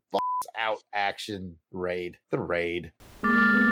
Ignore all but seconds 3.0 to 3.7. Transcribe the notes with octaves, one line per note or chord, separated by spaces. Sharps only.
G#3 A#3 D6 F6 A6
A3 B3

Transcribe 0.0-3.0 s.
balls out action raid, the raid.